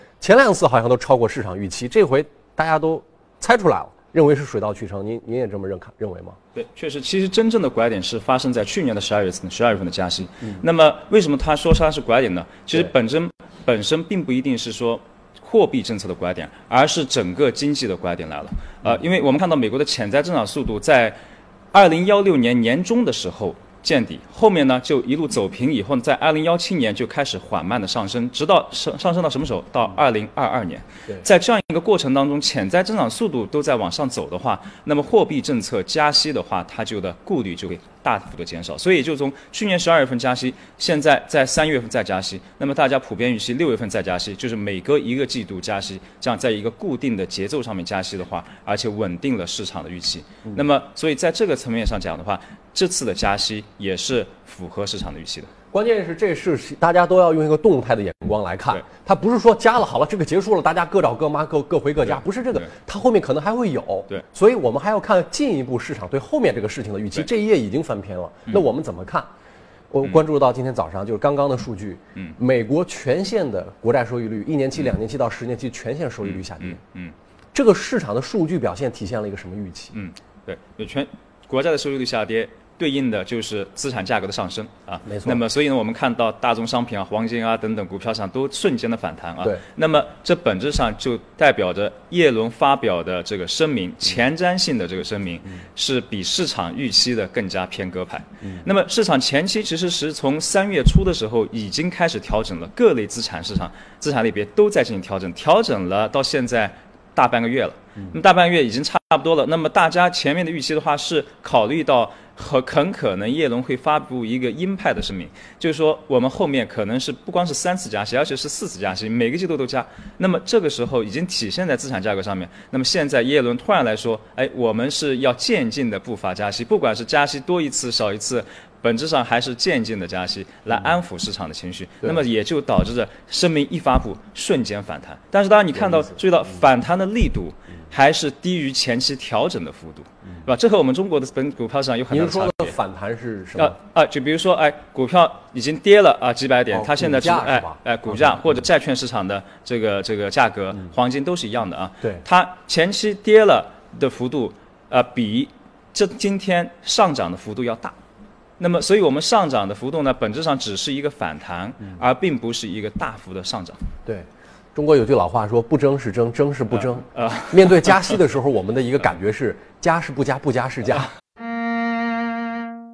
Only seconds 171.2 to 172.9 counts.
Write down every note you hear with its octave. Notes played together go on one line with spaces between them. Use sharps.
A#3